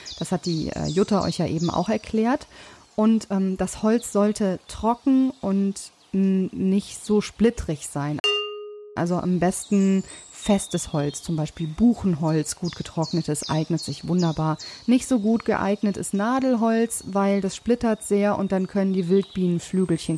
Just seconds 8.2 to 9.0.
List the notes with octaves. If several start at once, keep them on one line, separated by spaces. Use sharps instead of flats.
G#4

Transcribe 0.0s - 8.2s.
Das hat die äh, Jutta euch ja eben auch erklärt. Und ähm, das Holz sollte trocken und nicht so splittrig sein.